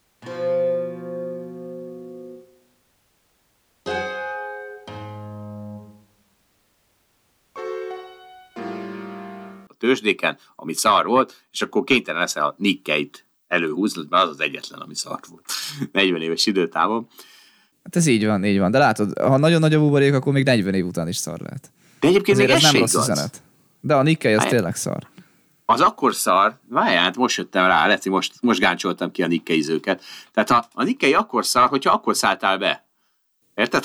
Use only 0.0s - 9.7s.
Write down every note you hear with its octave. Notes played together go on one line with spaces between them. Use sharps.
B2 F3
G#4 C5 F5 F#5 G#5
G#2
F#4 A4 C5 C#6
F#5
A2 G3 A#3 F4